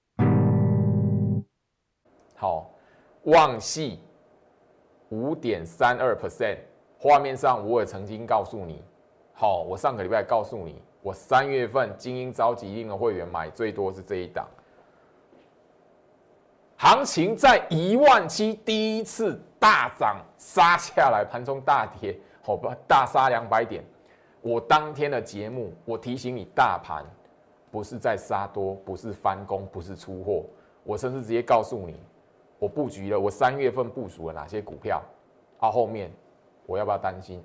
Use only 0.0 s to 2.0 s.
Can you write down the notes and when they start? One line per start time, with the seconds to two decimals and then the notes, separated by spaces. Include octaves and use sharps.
0.19 G#2 B2 D#3 G3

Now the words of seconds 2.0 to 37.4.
好，旺系 五点三二 percent，画面上我也曾经告诉你，好，我上个礼拜告诉你，我三月份精英召集令的会员买最多是这一档，行情在一万七第一次。大涨杀下来，盘中大跌，好吧，大杀两百点。我当天的节目，我提醒你，大盘不是在杀多，不是翻工，不是出货。我甚至直接告诉你，我布局了，我三月份部署了哪些股票。啊，后面我要不要担心？